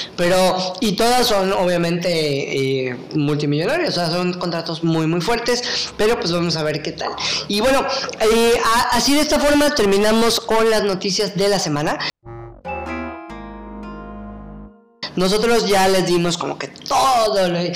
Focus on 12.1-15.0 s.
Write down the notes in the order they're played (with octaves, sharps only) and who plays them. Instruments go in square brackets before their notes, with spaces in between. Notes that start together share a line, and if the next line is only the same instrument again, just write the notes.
[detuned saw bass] F#1 [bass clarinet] A#2
[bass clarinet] D#2 [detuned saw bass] F3 [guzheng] G3 [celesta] C5 G#5 E7
[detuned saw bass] B3 [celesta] E4 D7 [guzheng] F4 G#4 E5
[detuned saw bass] G#1 [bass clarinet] G#3 [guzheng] A#3
[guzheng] F4